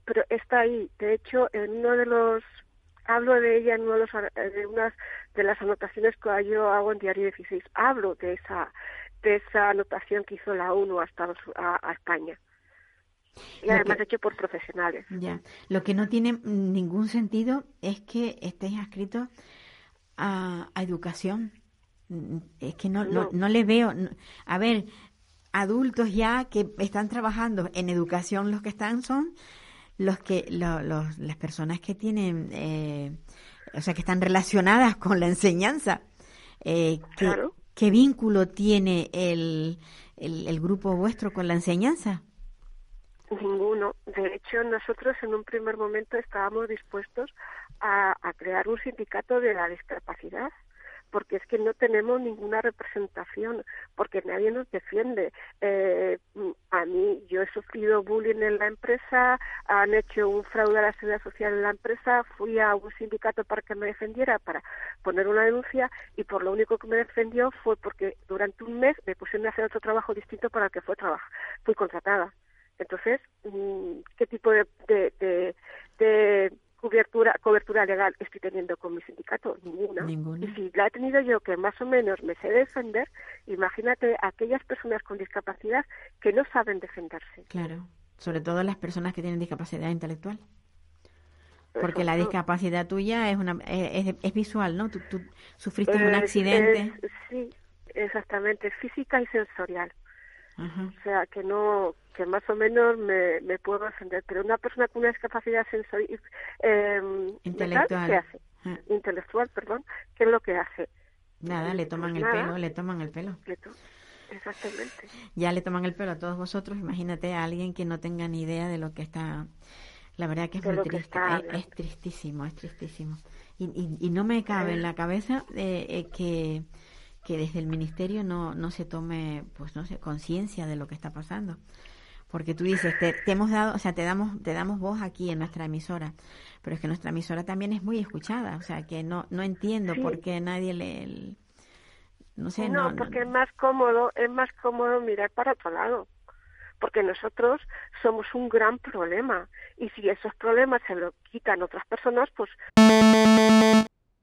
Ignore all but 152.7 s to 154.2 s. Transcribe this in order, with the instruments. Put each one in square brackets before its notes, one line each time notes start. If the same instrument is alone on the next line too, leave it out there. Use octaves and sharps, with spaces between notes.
[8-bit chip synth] A3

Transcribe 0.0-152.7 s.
Pero está ahí. De hecho, en uno de los hablo de ella en uno de, los, unas de las anotaciones que yo hago en Diario 16. Hablo de esa de esa anotación que hizo la ONU a, a, España. Y además hecho por profesionales. Ya. Lo que no tiene ningún sentido es que estéis adscritos a, a educación. Es que no, no. no, le veo. a ver, adultos ya que están trabajando en educación, los que están son los que los, las personas que tienen eh, o sea que están relacionadas con la enseñanza eh, ¿qué, vínculo tiene el, el, grupo vuestro con la enseñanza ninguno de hecho nosotros en un primer momento estábamos dispuestos a crear un sindicato de la discapacidad porque es que no tenemos ninguna representación, porque nadie nos defiende. Eh, a mí, yo he sufrido bullying en la empresa, han hecho un fraude a la seguridad social en la empresa, fui a un sindicato para que me defendiera, para poner una denuncia, y por lo único que me defendió fue porque durante un mes me pusieron a hacer otro trabajo distinto para el que fue trabajo. Fui contratada. Entonces, mm, ¿qué tipo de, de, de cobertura, cobertura legal estoy teniendo con mi sindicato? Ninguna. Y si la he tenido yo, que más o menos me sé defender, imagínate aquellas personas con discapacidad que no saben defenderse. Claro, sobre todo las personas que tienen discapacidad intelectual. Porque la discapacidad tuya es una es, es visual, ¿no? Tú, sufriste un accidente. sí, exactamente, física y sensorial. O sea, que no, que más o menos me, me puedo defender. Pero una persona con una discapacidad sensorial, eh, intelectual, ¿qué hace? Intelectual, perdón, ¿qué es lo que hace? Nada, le toman el pelo, le toman el pelo. Exactamente. Ya le toman el pelo a todos vosotros. Imagínate a alguien que no tenga ni idea de lo que está. La verdad que es muy triste. Es, tristísimo, es tristísimo. Y, y, y no me cabe en la cabeza eh, eh, que que desde el ministerio no, no se tome, pues no sé, conciencia de lo que está pasando. Porque tú dices, te, hemos dado, o sea, te damos, te damos voz aquí en nuestra emisora, pero es que nuestra emisora también es muy escuchada, o sea, que no, no entiendo por qué nadie le, no sé, no, no porque es más cómodo, es más cómodo mirar para otro lado porque nosotros somos un gran problema y si esos problemas se lo quitan otras personas, pues